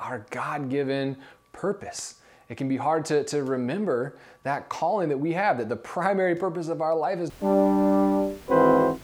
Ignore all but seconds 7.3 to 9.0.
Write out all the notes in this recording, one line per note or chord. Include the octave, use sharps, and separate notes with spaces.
G3 D4
G#1 E3 C4 F#4 B4 C5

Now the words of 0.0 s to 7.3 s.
our God given purpose. It can be hard to, to remember that calling that we have, that the primary purpose of our life is